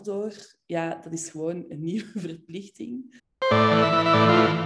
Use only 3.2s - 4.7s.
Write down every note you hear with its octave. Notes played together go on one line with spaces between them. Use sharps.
C5
A2 D5
E3
E5
E3
E5
A2 D5
F4
E3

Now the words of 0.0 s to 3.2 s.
door, ja, dat is gewoon een nieuwe verplichting.